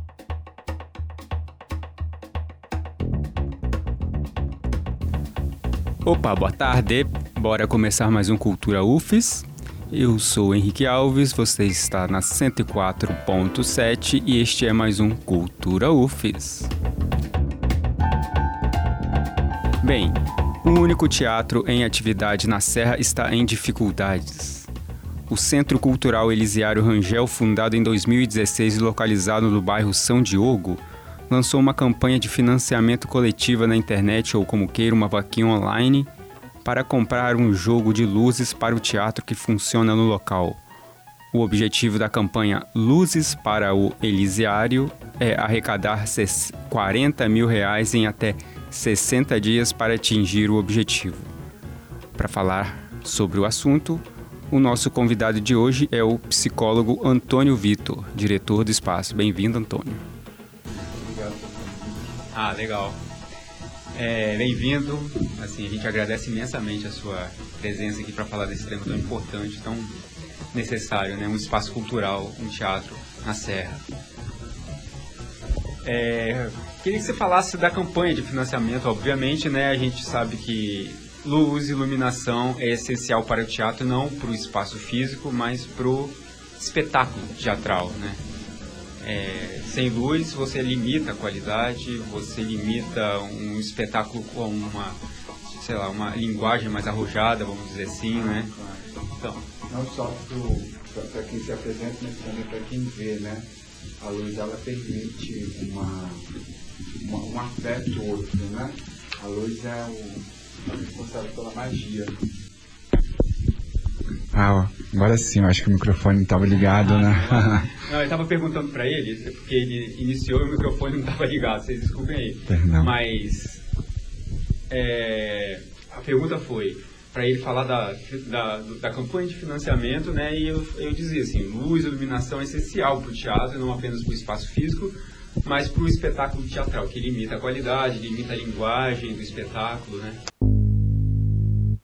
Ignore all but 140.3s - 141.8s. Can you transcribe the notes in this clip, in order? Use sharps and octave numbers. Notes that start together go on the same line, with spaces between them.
G#1